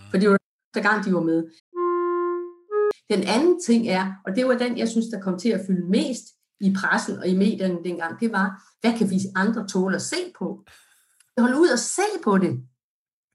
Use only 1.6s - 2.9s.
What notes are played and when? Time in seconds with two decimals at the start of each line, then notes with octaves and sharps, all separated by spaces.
1.76 F4
2.71 G#4